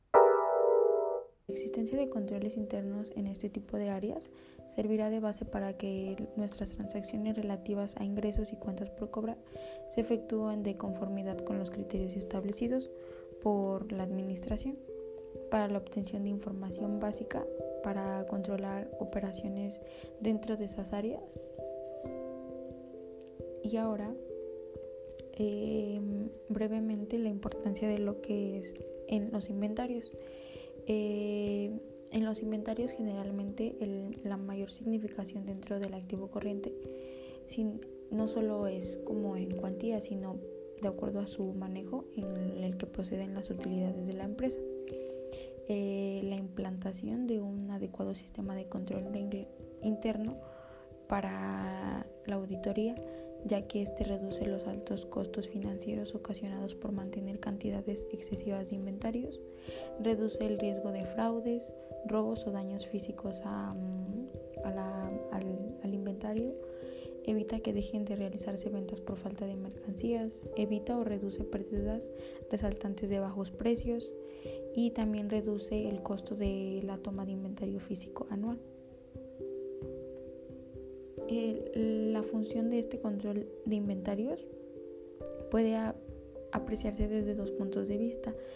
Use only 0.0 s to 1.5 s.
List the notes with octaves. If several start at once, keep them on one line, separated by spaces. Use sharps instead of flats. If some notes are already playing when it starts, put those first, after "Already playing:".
G4 G#4 A#4 B4 D5 E5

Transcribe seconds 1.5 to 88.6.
existencia de controles internos en este tipo de áreas servirá de base para que nuestras transacciones relativas a ingresos y cuentas por cobrar se efectúen de conformidad con los criterios establecidos por la Administración para la obtención de información básica para controlar operaciones dentro de esas áreas y ahora, em, brevemente, la importancia de lo que es en los inventarios. Eh, en los inventarios generalmente la mayor significación dentro del activo corriente sin, no solo es como en cuantía, sino de acuerdo a su manejo en el que proceden las utilidades de la empresa. Eh, la implantación de un adecuado sistema de control interno para la auditoría ya que este reduce los altos costos financieros ocasionados por mantener cantidades excesivas de inventarios, reduce el riesgo de fraudes, robos o daños físicos mm, al, inventario, evita que dejen de realizarse ventas por falta de mercancías, evita o reduce pérdidas resaltantes de bajos precios y también reduce el costo de la toma de inventario físico anual la función de este control de inventarios puede apreciarse desde dos puntos de vista,